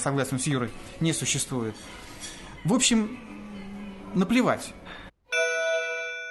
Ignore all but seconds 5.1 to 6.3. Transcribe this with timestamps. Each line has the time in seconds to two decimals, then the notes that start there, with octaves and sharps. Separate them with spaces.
5.32 B4 E5 F#6 D7 E7